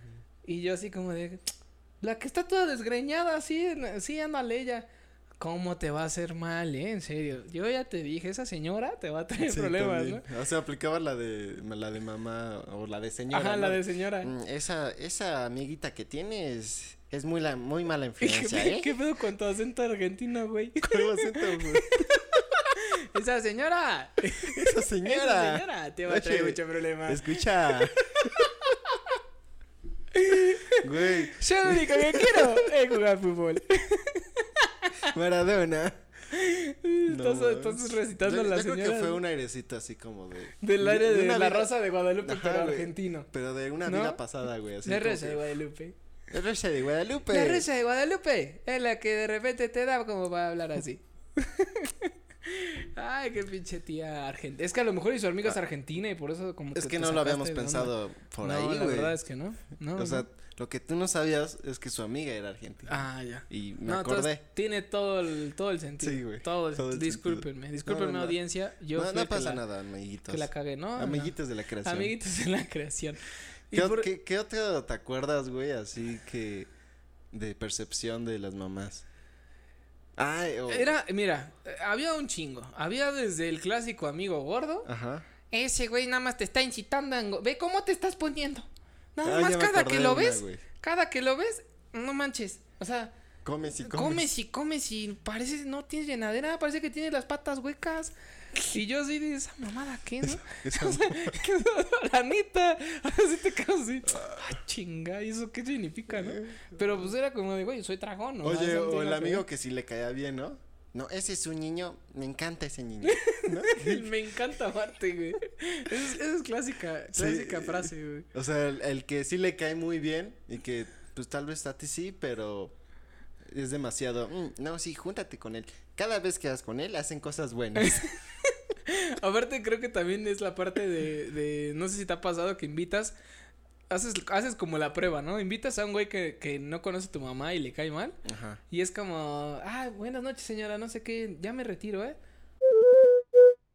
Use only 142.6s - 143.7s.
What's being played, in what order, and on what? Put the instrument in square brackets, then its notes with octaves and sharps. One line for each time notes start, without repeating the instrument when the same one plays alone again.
[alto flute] C5
A4
B4
C5
B4
B4